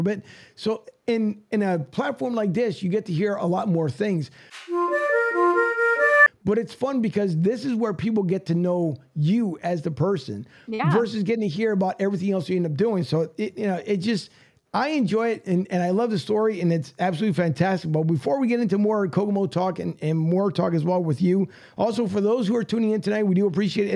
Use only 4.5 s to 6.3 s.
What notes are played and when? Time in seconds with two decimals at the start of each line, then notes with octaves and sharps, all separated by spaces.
4.69 F4
4.90 D5
5.12 A#4
5.33 F4
5.55 A#4
5.76 A#4
5.98 D5